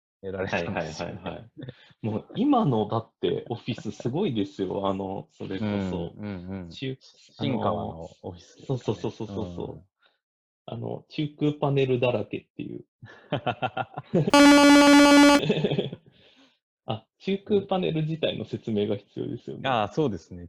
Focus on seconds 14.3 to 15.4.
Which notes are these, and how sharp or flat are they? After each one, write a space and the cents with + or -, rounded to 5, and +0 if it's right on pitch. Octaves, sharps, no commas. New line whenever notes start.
D4 -40